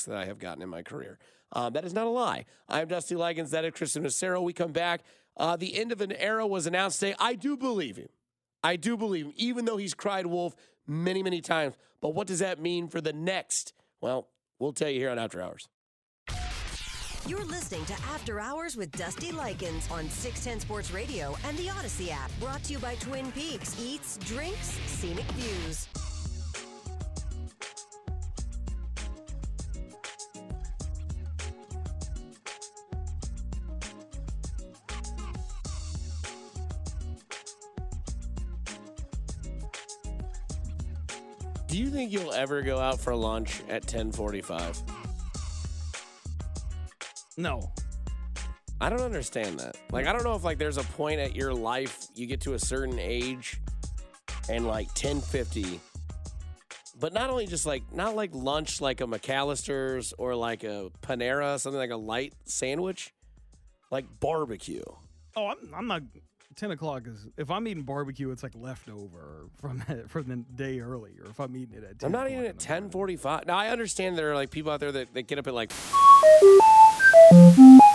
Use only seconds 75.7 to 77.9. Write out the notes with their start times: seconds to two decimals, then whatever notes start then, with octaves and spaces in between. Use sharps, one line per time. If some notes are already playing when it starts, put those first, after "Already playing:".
75.93 C#6
76.23 D#5
76.42 G4
76.60 A5
76.99 G6
77.13 E5
77.31 F3
77.57 C4
77.79 G#5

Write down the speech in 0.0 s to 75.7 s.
that I have gotten in my career. Um, that is not a lie. I'm Dusty Likens. That is Kristen Nacero. We come back. Uh, the end of an era was announced today. I do believe him. I do believe him, even though he's cried wolf many, many times. But what does that mean for the next? Well, we'll tell you here on After Hours. You're listening to After Hours with Dusty Likens on 610 Sports Radio and the Audacy app. Brought to you by Twin Peaks Eats, Drinks, Scenic Views. Do you think you'll ever go out for lunch at 1045? No, I don't understand that. Like, I don't know if like there's a point at your life you get to a certain age, and like 1050, But not only just like not like lunch like a McAllister's or like a Panera, something like a light sandwich, like barbecue. Oh, I'm I'm not. Ten o'clock is if I'm eating barbecue, it's like leftover from that, from the day earlier. If I'm eating it at 10 I'm not eating in at ten forty five. Now I understand there are like people out there that, that get up at like